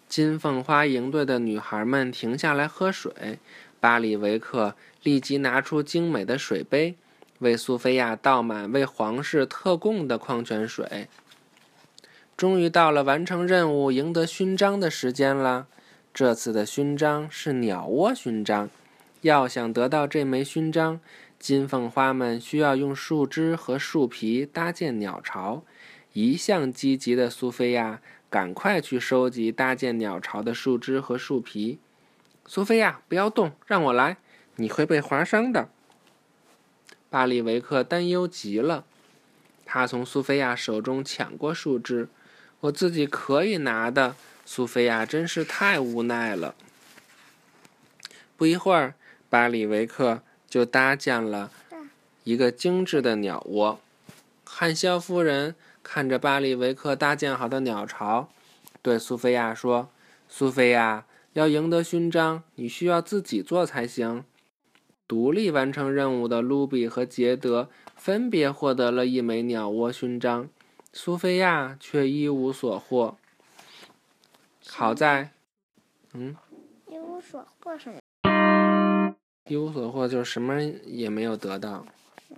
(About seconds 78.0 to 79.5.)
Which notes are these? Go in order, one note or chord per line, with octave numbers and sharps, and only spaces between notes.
G3 D#4 F4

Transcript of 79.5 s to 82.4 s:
一无所获就是什么也没有得到。